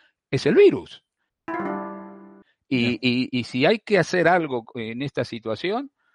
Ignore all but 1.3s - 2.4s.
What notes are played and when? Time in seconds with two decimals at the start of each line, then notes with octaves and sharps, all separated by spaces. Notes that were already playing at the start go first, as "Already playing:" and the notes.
1.48 E4
1.54 F4
1.60 G3
1.65 D4